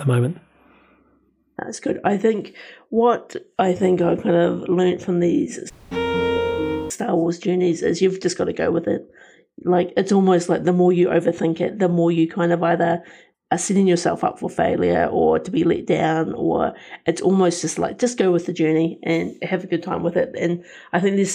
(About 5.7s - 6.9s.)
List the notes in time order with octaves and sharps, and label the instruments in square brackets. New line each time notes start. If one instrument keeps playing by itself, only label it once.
[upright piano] F2 [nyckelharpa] A#4
[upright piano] F2
C4
D#3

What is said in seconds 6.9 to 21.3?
Star Wars journeys is you've just got to go with it. Like it's almost like the more you overthink it, the more you kind of either are setting yourself up for failure or to be let down, or it's almost just like just go with the journey and have a good time with it. And I think there's